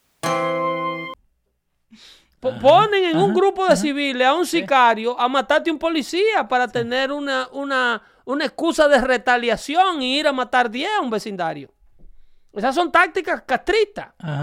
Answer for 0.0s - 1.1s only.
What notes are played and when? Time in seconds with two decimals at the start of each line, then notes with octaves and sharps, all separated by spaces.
0.23 E3 C4 G#5 C6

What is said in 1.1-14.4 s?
Po- ponen en un grupo de civiles a un sicario a matarte a un policía para tener una, una, una excusa de retaliación y ir a matar 10 a un vecindario. Esas son tácticas castristas,